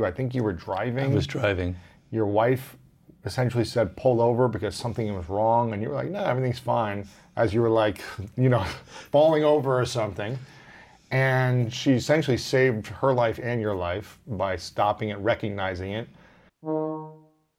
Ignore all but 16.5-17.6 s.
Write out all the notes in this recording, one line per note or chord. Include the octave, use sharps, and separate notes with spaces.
D#3